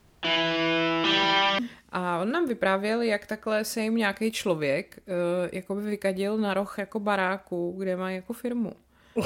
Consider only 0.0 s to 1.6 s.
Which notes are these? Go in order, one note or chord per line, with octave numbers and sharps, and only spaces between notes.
E3
G3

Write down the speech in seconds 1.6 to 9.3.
A on nám vyprávěl, jak takhle se jim nějaký člověk uh, jako by vykadil na roh jako baráku, kde má jako firmu.